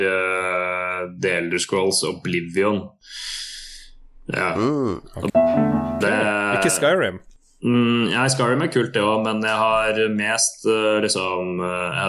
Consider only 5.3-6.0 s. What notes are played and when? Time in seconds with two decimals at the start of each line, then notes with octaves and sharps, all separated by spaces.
5.35 E2 E5
5.54 D3 A3
5.72 E2